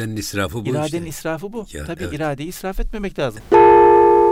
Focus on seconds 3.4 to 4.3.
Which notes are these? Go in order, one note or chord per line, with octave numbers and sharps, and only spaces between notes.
F4 G#4 A#4 A5